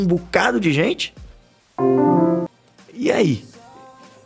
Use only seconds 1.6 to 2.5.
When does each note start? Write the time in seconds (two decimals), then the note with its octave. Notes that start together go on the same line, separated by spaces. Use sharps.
1.78 C3 F4
1.97 D4
2.07 F3
2.17 E4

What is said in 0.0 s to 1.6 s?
bocado de gente?